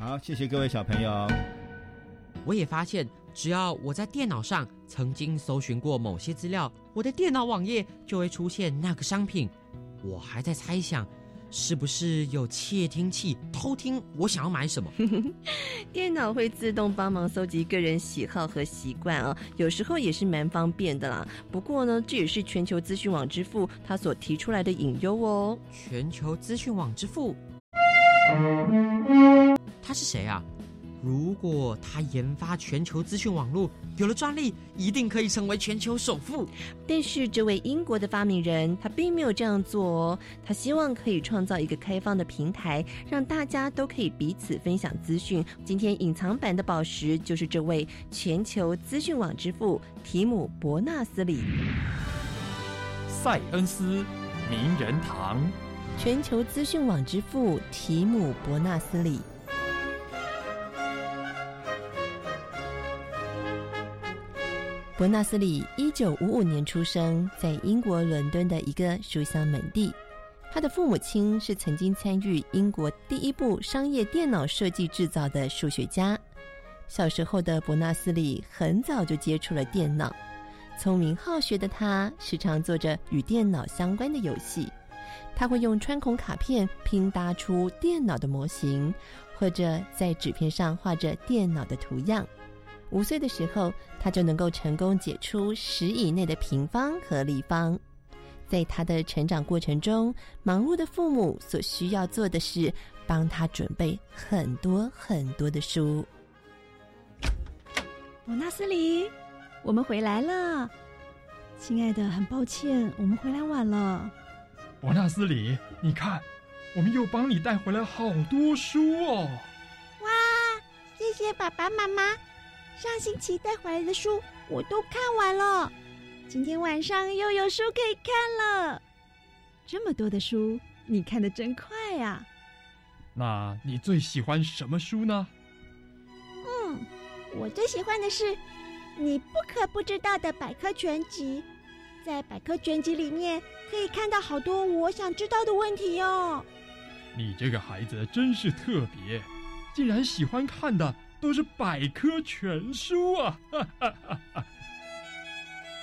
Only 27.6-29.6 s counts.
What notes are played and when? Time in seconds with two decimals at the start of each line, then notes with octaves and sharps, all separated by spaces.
27.78 F5
28.33 D#3
28.68 A3
29.06 C#4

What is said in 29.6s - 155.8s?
他是谁啊？如果他研发全球资讯网络有了专利，一定可以成为全球首富。但是这位英国的发明人他并没有这样做哦，他希望可以创造一个开放的平台，让大家都可以彼此分享资讯。今天隐藏版的宝石就是这位全球资讯网之父提姆·伯纳斯里。塞恩斯名人堂，全球资讯网之父提姆·伯纳斯里。伯纳斯里一九五五年出生在英国伦敦的一个书香门第。他的父母亲是曾经参与英国第一部商业电脑设计制造的数学家。小时候的伯纳斯里很早就接触了电脑，聪明好学的他时常做着与电脑相关的游戏。他会用穿孔卡片拼搭出电脑的模型，或者在纸片上画着电脑的图样。五岁的时候，他就能够成功解出十以内的平方和立方。在他的成长过程中，忙碌的父母所需要做的是帮他准备很多很多的书。伯纳斯里，我们回来了，亲爱的，很抱歉，我们回来晚了。伯纳斯里，你看，我们又帮你带回来好多书哦。哇，谢谢爸爸妈妈。上星期带回来的书我都看完了，今天晚上又有书可以看了。这么多的书，你看的真快呀！那你最喜欢什么书呢？嗯，我最喜欢的是《你不可不知道的百科全集》。在百科全集里面可以看到好多我想知道的问题哦。你这个孩子真是特别，竟然喜欢看的。都是百科全书啊！